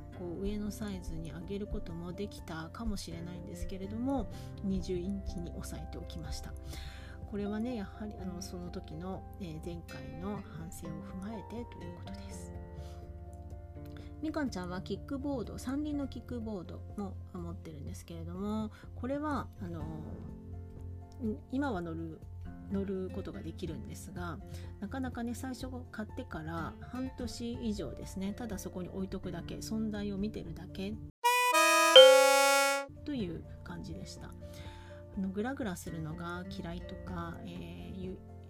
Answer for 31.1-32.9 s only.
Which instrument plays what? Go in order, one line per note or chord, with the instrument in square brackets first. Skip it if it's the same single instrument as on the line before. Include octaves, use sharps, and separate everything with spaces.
[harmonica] B4
E4 D#5
[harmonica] C#4 [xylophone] C5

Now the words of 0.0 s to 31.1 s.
個上のサイズに上げることもできたかもしれないんですけれども 20インチに抑えておきました。これはねやはりあのその時の、え、前回の反省を踏まえてということです。みかんちゃんはキックボード三輪のキックボードも持ってるんですけれどもこれはあの今は乗る乗ることができるんですがなかなかね最初買ってから半年以上ですねただそこに置いとくだけ存在を見てるだけ